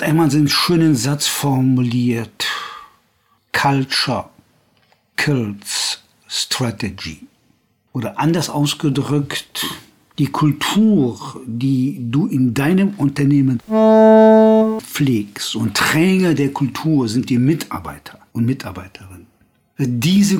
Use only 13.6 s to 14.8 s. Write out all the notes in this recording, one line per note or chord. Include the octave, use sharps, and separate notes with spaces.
A3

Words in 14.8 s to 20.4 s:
pflegst und Träger der Kultur sind die Mitarbeiter und Mitarbeiterinnen. Diese